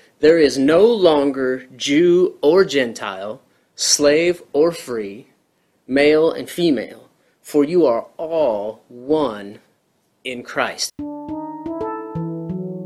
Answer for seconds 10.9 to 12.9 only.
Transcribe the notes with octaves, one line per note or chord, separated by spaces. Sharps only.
D4
D#4
E4
A4
E3
F#3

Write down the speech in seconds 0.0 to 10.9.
"There is no longer Jew or Gentile, slave or free, male and female, for you are all one in Christ.